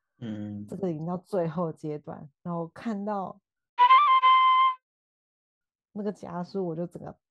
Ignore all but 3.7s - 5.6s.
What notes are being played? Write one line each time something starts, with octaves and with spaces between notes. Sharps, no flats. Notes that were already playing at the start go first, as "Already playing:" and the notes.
B5
C6
D6
C6
C6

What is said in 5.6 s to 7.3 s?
那个家书，我就整个